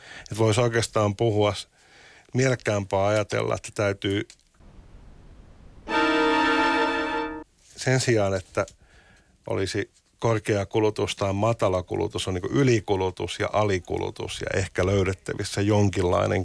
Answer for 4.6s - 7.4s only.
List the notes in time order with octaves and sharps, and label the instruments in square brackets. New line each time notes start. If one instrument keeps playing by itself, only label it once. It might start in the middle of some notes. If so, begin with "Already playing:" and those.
[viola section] C#4 D#4 E4 A#4 A5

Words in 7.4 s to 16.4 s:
sen sijaan, että olisi korkea kulutus tai matala kulutus on niin ylikulutus ja alikulutus ja ehkä löydettävissä jonkinlainen